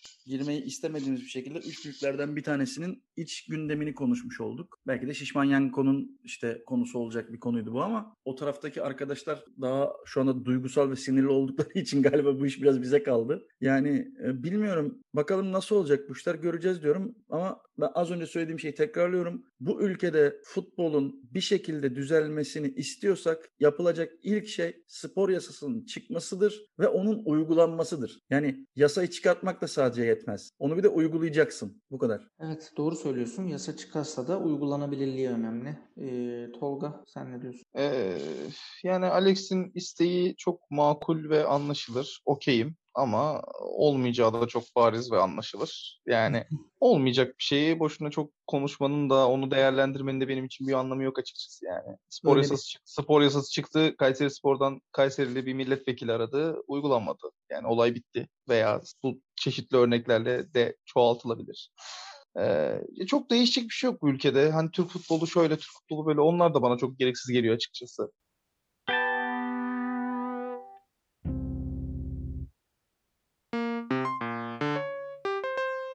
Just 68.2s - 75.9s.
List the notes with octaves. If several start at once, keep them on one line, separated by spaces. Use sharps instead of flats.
B3 G4 G5 A5
E1 C2 B2 C4
A#3
C3
C6
A#2
D3
C#5
G4
C5
C5